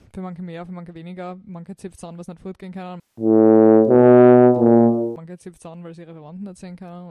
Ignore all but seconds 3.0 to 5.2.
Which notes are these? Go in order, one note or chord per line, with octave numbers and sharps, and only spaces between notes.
A2
B2
A#2